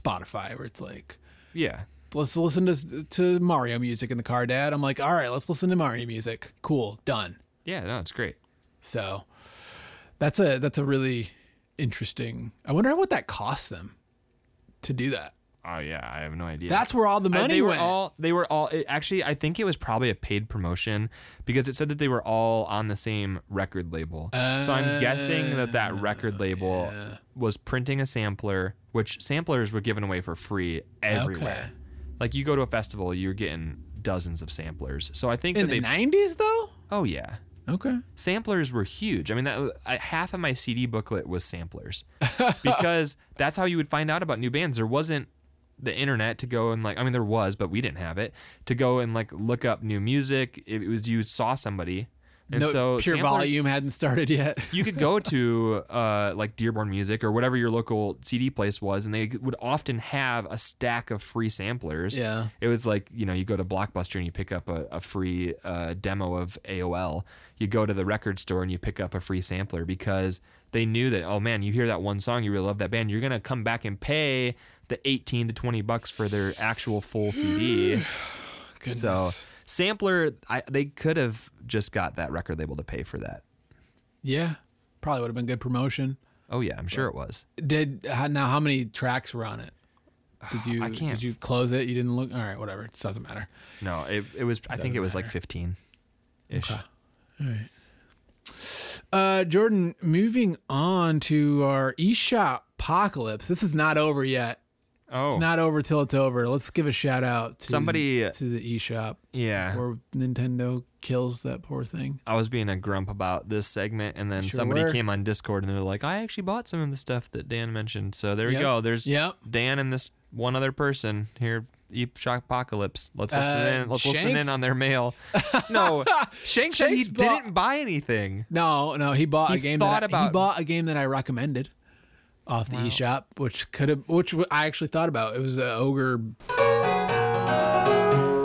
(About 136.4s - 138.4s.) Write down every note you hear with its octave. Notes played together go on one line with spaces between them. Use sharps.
B4
A#2 A#4 C#5
F#3 G#4 B4
A#2 F#4 A#4
F#3
D#4 F#4
A#2
F#4
F#3 E4 G#4
C#3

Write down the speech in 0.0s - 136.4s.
Spotify where it's like Yeah, let's listen to to Mario music in the car, dad. I'm like, "All right, let's listen to Mario music." Cool, done. yeah, no, it's great. So that's a that's a really interesting. I wonder what that cost them to do that. Oh yeah, I have no idea. That's where all the I- money they were went. all they were all it, actually I think it was probably a paid promotion because it said that they were all on the same record label. so I'm guessing that that oh, record label was printing a sampler, which samplers were given away for free everywhere. Okay. Like you go to a festival, you're getting dozens of samplers. So I think in the they '90s, though. oh yeah. Okay. Samplers were huge. I mean, that I, half of my CD booklet was samplers because that's how you would find out about new bands. There wasn't the internet to go and like. I mean, there was, but we didn't have it to go and like look up new music. It, was you saw somebody, and no, so pure samplers- volume hadn't started yet. you could go to uh, like Dearborn Music or whatever your local CD place was, and they would often have a stack of free samplers. Yeah. It was like, you know, you go to Blockbuster and you pick up a, a free uh, demo of AOL. You go to the record store and you pick up a free sampler because they knew that, oh man, you hear that one song, you really love that band, you're going to come back and pay the 18 to 20 bucks for their actual full CD. Goodness. so, sampler, I, they could have just got that record label to pay for that. yeah, probably would have been good promotion. Oh, yeah, I'm sure it was. Did now? How many tracks were on it? Did you I can't- did you close it? You didn't look. All right, whatever. It doesn't matter. No, it, it was. I think it was like fifteen, ish. All right. Uh, Jordan, moving on to our eShop apocalypse. This is not over yet. Oh, It's not over till it's over. Let's give a shout out to Somebody- to the eShop. yeah. Or Nintendo kills that poor thing. I was being a grump about this segment, and then Sure somebody were. came on Discord and they're like, "I actually bought some of the stuff that Dan mentioned." So there Yep. you go. There's Yep. Dan and this one other person here. eShop Apocalypse. Let's listen Uh, in. Let's listen in on their mail. No, Shanks said he bought- didn't buy anything. No, no, he bought He a game. thought that I, he bought a game that I recommended off the eShop, which could have, which I actually thought about. It was a ogre